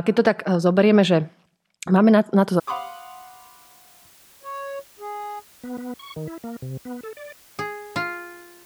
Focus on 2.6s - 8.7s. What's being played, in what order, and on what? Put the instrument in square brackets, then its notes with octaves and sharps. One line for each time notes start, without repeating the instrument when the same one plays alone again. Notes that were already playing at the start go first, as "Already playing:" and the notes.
[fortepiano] F5 F#5 B5 C6 D6 D#6
[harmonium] C#5
G#4
[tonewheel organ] B3
B3
C#6
D#3
E4
A#3
C3
B3
A4
D5
[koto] G#4
F4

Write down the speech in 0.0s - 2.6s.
keď to tak e, zoberieme, že Máme na, to